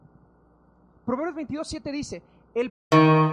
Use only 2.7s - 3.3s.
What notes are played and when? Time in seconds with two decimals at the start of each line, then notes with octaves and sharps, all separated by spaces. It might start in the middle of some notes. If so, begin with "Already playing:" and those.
2.92 D#3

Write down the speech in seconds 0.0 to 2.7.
Proverbios 22, 7 dice, el